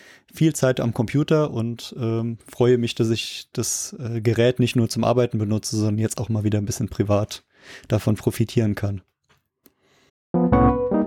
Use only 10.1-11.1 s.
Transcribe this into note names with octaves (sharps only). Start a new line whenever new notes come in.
F3 B3
C2 A2 B3 C#4 F#5 C#6
B4
G3 A#3 D#4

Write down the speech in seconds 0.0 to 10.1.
viel Zeit am Computer und ähm, freue mich, dass ich das äh, Gerät nicht nur zum Arbeiten benutze, sondern jetzt auch mal wieder ein bisschen privat davon profitieren kann.